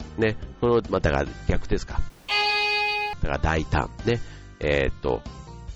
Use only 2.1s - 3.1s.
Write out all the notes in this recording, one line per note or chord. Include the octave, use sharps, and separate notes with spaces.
G#4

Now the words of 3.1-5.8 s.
だから大胆。ね。えー、っと、